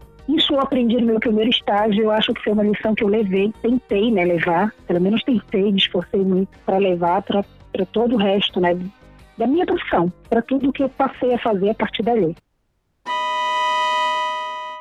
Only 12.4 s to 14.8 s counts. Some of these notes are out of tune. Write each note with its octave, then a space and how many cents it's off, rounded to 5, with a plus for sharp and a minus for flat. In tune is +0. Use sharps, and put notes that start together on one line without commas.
D#5 +0 B5 +0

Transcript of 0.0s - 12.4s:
isso eu aprendi no meu primeiro estágio, eu acho que foi uma lição que eu levei, tentei né, levar, pelo menos tentei, me esforcei muito para levar para todo o resto né, da minha profissão, para tudo que eu passei a fazer a partir dali.